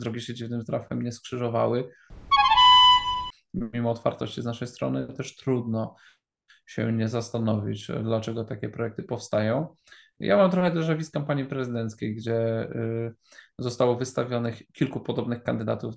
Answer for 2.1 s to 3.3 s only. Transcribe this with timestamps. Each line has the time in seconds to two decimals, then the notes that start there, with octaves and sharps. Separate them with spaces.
2.31 C#6
2.37 G#5
2.43 C6
2.50 A5
2.56 B5